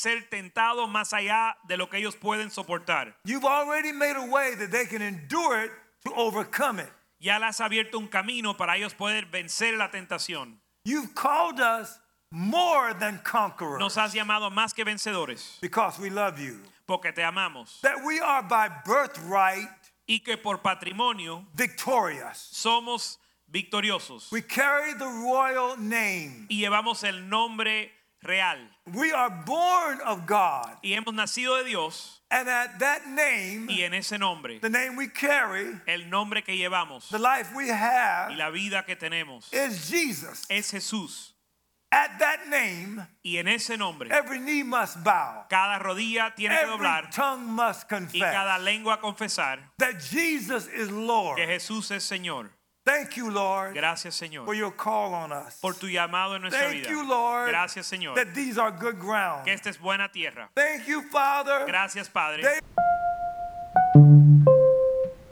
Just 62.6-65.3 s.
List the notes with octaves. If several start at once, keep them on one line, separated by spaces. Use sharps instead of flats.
F5
F#5
D3
C5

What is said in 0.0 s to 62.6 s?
ser tentados más allá de lo que ellos pueden soportar. You've already made a way that they can endure it to overcome it. Ya le has abierto un camino para ellos poder vencer la tentación. You've called us more than conquerors Nos has llamado más que vencedores because we love you. porque te amamos That we are by birthright y que por patrimonio victorious. somos victoriosos We carry the royal name. y llevamos el nombre real We are born of God. y hemos nacido de Dios And at that name, y en ese nombre, the name we carry, el nombre que llevamos the life we y have, la vida que tenemos is Jesus. es Jesús At that name, y en ese nombre every knee must bow, cada rodilla tiene que every doblar tongue must y cada confess lengua confesar that Jesus is Lord. que Jesús es Señor. Thank you, Lord, Gracias for Señor your call on us. por tu llamado en nuestra Thank vida. you, Lord, Gracias Señor that these are good ground. que esta es buena tierra. Thank you, Father. Gracias Padre They